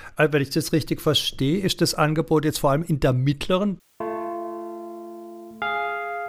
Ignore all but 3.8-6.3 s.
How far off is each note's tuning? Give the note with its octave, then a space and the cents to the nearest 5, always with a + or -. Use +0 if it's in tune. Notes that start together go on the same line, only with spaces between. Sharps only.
A3 +0 F4 -25
G#4 +0 F5 +0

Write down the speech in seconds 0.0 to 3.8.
Also wenn ich das richtig verstehe, ist das Angebot jetzt vor allem in der mittleren